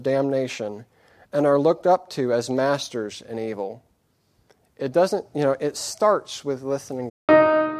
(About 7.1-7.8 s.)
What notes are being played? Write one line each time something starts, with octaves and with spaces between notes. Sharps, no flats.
D#4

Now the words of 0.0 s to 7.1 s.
damnation, and are looked up to as masters in evil. It doesn't, you know, it starts with listening